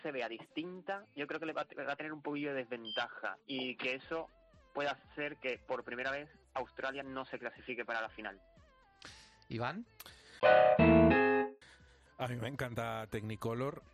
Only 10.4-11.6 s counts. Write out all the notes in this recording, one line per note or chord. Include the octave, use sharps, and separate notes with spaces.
C5 D5 D#5 F#5
E2 E3 A3 A#3 E4
C4 G#4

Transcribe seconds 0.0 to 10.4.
se vea distinta, yo creo que le va, a- tener un poquillo de desventaja y que eso puede hacer que por primera vez Australia no se clasifique para la final. Iván.